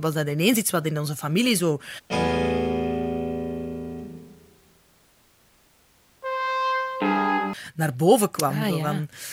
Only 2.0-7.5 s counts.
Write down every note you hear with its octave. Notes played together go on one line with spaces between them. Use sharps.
A1 E2 B3 F5 G#5 D#6
C5
G2 G#4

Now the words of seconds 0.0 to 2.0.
was dat ineens iets wat in onze familie zo